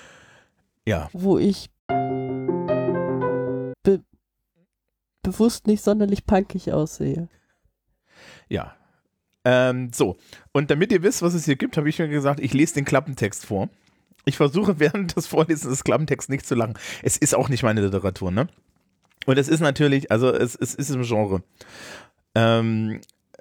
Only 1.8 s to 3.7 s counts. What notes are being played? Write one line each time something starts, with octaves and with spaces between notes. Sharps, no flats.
C3 F5
C3
C3
F3
C3 D#5
F3
C5
C3
B4
C3
C3